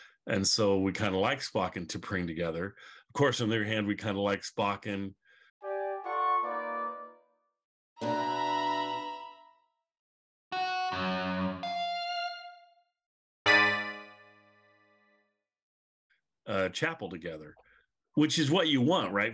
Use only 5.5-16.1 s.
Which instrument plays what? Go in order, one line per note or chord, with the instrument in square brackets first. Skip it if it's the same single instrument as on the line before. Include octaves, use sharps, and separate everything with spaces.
[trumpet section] G4 D5 G#5
F4 A4 D5 F#5 C#6
A#3 D#4 F4 B4 D5 D6
[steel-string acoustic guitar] B2 B3 D4 [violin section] E5 A#5 B5
[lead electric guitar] F#4
F#2
F5
[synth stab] G#2 D5 A6 B6 D#7